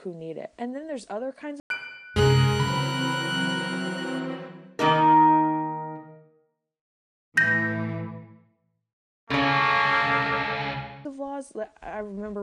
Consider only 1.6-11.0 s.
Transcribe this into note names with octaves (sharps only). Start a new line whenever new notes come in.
F#6 D7
F#2 C3 G#3 C#4 G#4 A#4 F#6
C#3 E3 F#3 C4 B5
D#3 A#3 D#4 A#4
A2 E3 G6 A#6
C#2 C#3 A#3 C#4 A4 C#5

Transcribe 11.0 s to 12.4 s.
of laws. that I remember